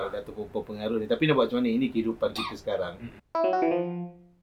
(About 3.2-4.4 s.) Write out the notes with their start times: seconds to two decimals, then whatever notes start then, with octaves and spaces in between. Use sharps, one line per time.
3.35 E4
3.44 F#3
3.53 F#4
3.62 E3
3.71 F3